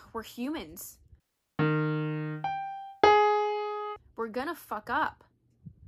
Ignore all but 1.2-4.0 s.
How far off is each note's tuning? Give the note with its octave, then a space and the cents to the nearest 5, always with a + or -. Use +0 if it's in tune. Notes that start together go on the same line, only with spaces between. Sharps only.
D#3 -25
G5 +0
G#4 +10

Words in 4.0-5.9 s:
We're gonna fuck up.